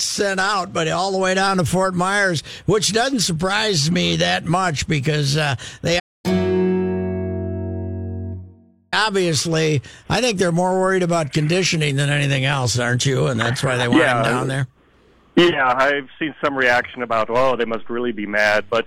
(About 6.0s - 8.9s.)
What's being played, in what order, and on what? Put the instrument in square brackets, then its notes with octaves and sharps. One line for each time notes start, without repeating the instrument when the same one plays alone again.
[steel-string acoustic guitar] F#2 F#3 A#3 E4 E5